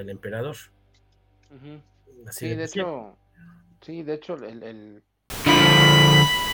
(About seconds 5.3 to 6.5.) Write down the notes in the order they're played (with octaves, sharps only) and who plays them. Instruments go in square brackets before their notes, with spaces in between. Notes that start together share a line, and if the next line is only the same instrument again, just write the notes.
[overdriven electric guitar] D3 F3 [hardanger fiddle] B5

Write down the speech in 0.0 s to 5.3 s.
el emperador. sí, de, hecho, sí, de hecho, el,